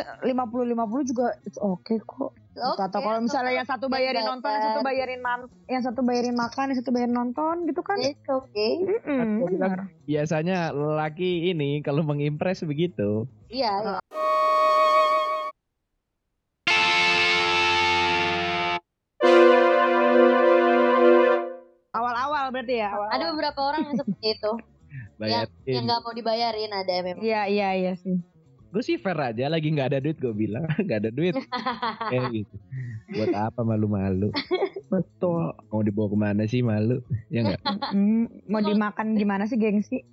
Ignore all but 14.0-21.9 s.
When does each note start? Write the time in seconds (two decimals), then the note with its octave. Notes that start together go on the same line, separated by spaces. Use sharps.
14.14 D#5 C#6
16.68 F4 A4
19.20 B3 F4 B4 C5 D5